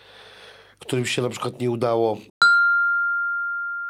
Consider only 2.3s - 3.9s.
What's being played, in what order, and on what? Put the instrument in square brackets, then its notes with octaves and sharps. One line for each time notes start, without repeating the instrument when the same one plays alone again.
[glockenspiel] F6